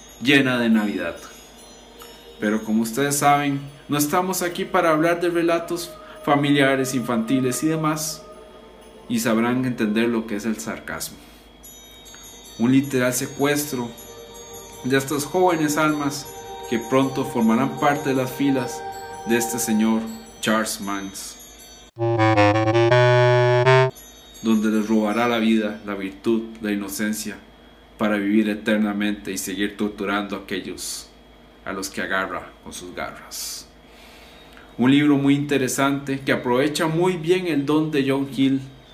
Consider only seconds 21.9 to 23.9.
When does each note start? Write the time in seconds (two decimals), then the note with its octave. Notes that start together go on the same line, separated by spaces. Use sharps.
21.99 A#2
22.17 A2
22.36 G#2
22.53 A2
22.65 A2
22.73 A#2
22.91 B2
23.65 C3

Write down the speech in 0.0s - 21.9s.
llena de Navidad. Pero como ustedes saben, no estamos aquí para hablar de relatos familiares, infantiles y demás, y sabrán entender lo que es el sarcasmo. Un literal secuestro de estas jóvenes almas que pronto formarán parte de las filas de este señor Charles Manx,